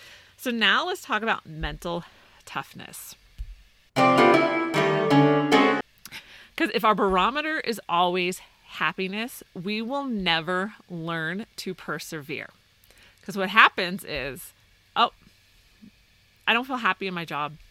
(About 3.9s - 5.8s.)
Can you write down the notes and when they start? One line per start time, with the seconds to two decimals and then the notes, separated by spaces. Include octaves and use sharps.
3.96 C3 F3 C4 D5
4.17 B3 F4 G4 A4 D5
4.34 E4
4.74 D#3 G3 A3
5.10 D3 C#4
5.52 G#3 C4 C#4 F#4 A4